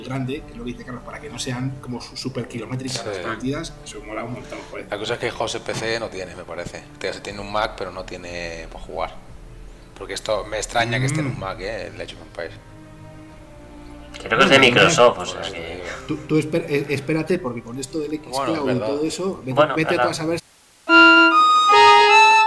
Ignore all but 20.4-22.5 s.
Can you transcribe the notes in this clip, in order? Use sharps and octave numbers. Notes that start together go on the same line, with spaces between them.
E4 F6
D#6
G#4 A#5
A5 E6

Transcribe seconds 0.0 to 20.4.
grande, que es lo que dice Carlos, para que no sean como súper kilométricas las partidas, eso mola un montón. La cosa es que José PC no tiene, me parece. Tiene un Mac, pero no tiene para jugar. Porque esto me extraña que esté en un mm. Mac, ¿eh? El Age of Empires. Creo que es de Microsoft, o sea que... Tú, eh, espérate, porque con esto del Xcloud y todo eso, vete, tú a saber